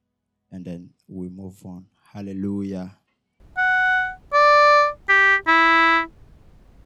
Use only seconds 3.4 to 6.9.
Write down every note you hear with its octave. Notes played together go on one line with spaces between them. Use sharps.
F#5
D5
G4
E4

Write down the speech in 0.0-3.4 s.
and then we move on. Hallelujah.